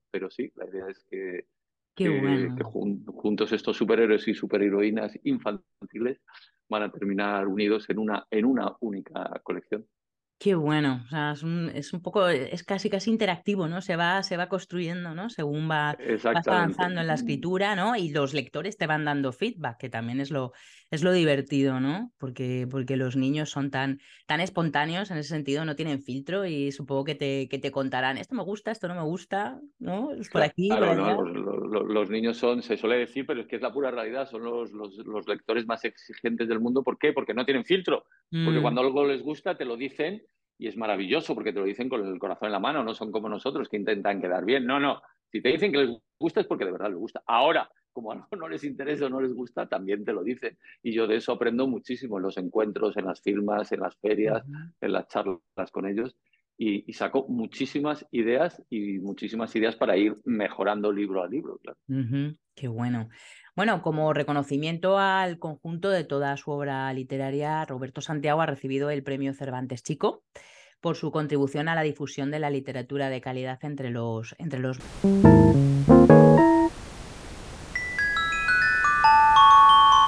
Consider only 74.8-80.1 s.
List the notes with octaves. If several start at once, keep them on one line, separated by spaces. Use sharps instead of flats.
G3
D#2 G#2 E4 A#4 A5
C#3
D#2 A#3 C4 F4
D#3 A#3 G#4 B4 C#5 G#5
E4 A#5
B6
G#6
E6
D#7
F#6
A6
D6
A5
C#6
C#6
G7
C6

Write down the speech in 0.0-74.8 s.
Pero sí, la idea es que, juntos estos superhéroes y superheroínas infantiles van a terminar unidos en una, en una única colección. Qué bueno, o sea, es un, es un, poco, es casi casi interactivo, ¿no? Se va, se va construyendo, ¿no? Según va, vas avanzando en la escritura, ¿no? Y los lectores te van dando feedback, que también es lo, es lo divertido, ¿no? Porque, porque los niños son tan, tan espontáneos en ese sentido, no tienen filtro y supongo que te, que te contarán, esto me gusta, esto no me gusta, ¿no? Es por aquí, Los, niños son, se suele decir, pero es que es la pura realidad, son los, los, lectores más exigentes del mundo. ¿Por qué? Porque no tienen filtro. Porque mm. cuando algo les gusta, te lo dicen y es maravilloso porque te lo dicen con el corazón en la mano, no son como nosotros que intentan quedar bien. No, no. Si te dicen que les gusta es porque de verdad les gusta. Ahora, como algo no les interesa o no les gusta, también te lo dicen. Y yo de eso aprendo muchísimo en los encuentros, en las firmas, en las ferias, en las charlas con ellos. Y, saco muchísimas ideas y muchísimas ideas para ir mejorando libro a libro. Claro. Qué bueno. Bueno, como reconocimiento al conjunto de toda su obra literaria, Roberto Santiago ha recibido el premio Cervantes Chico por su contribución a la difusión de la literatura de calidad entre los, entre los